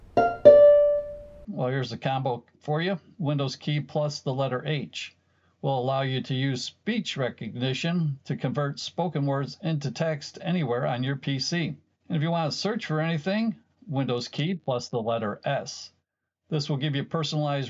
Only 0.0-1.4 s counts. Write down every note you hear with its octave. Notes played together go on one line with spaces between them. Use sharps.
F5
D5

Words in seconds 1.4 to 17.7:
Well, here's the combo for you. Windows key plus the letter H will allow you to use speech recognition to convert spoken words into text anywhere on your PC. And if you want to search for anything, Windows key plus the letter S. This will give you personalized